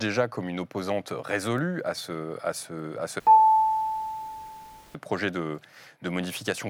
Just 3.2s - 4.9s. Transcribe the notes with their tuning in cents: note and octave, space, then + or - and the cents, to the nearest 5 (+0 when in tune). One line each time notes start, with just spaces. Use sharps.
A5 -5